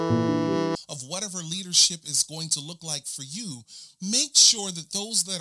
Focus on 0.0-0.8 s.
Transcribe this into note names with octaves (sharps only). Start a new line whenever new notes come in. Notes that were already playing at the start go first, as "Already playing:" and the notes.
Already playing: E3 A4
A#2
D4
G3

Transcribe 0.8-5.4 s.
of whatever leadership is going to look like for you, make sure that those that